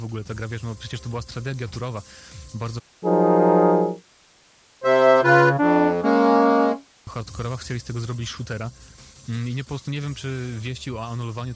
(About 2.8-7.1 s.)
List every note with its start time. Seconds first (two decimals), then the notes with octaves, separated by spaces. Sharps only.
3.05 F3 F#3 D#4 G#4 A#4
4.84 C3 C5 E5
5.24 C#3 F4 B4
5.59 F2 D4
6.04 G#3 A#3 C#4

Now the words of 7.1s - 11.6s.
hardkorowa, chcieli z tego zrobić shootera. Mm, I nie, po prostu nie wiem, czy wieści o anulowaniu